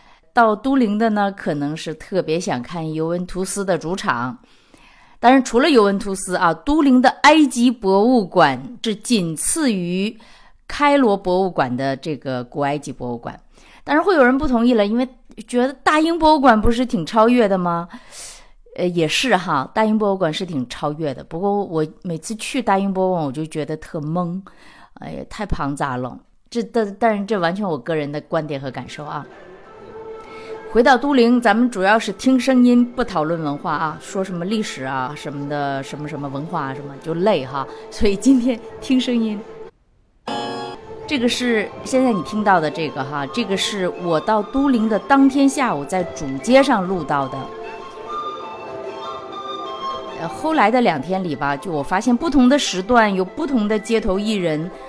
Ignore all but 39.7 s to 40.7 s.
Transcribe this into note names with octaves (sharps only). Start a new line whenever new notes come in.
C3 A#3 C#4 F#4 D5 G#5 A5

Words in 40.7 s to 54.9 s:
这个是现在你听到的这个哈，这个是我到都灵的当天下午在主街上录到的。呃，后来的两天里吧，就我发现不同的时段有不同的街头艺人